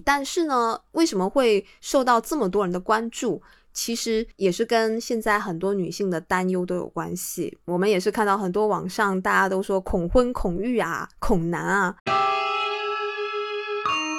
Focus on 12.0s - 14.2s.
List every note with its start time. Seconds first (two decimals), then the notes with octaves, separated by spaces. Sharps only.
12.07 G4 G#4 E5 D6 E6
13.86 D#4 C#6 D#6 F7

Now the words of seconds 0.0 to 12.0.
但是呢，为什么会受到这么多人的关注？其实也是跟现在很多女性的担忧都有关系。我们也是看到很多网上大家都说恐婚、恐育啊、恐男啊。